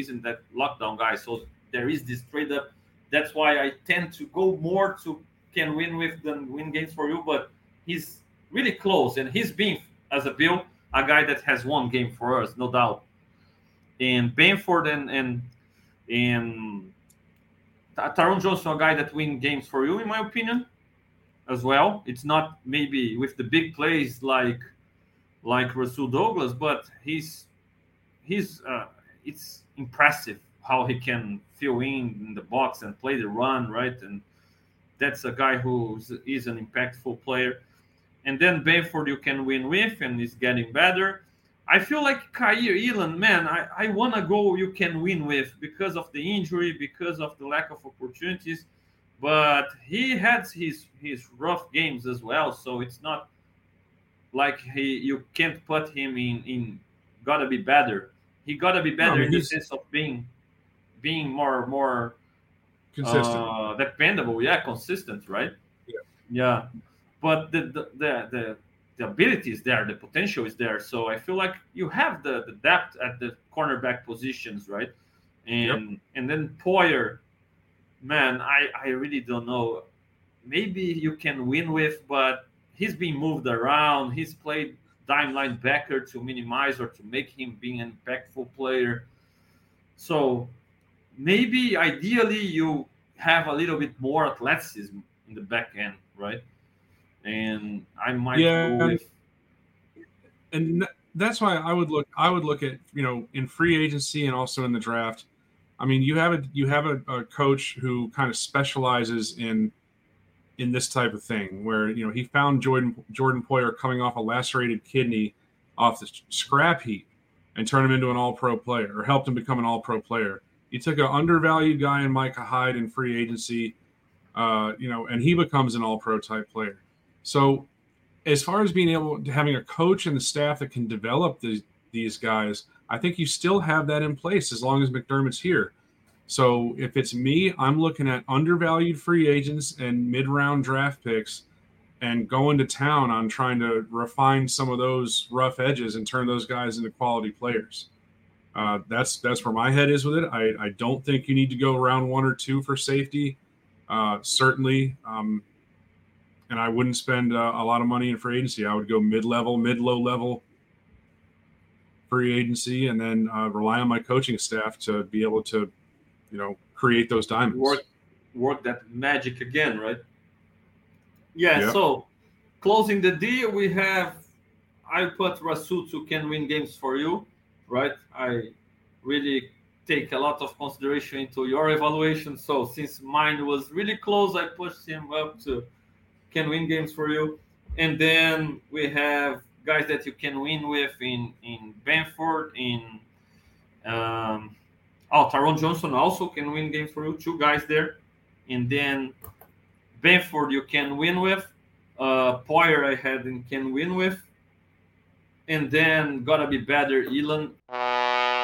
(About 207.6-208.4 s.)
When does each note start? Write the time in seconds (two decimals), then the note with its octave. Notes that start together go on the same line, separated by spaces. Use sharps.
207.71 B2